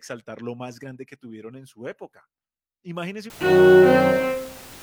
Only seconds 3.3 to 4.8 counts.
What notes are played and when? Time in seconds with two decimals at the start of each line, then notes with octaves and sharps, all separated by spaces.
3.40 F#2 D#3 F#3 F#4
3.85 C4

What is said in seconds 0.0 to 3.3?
exaltar lo más grande que tuvieron en su época. Imagínese,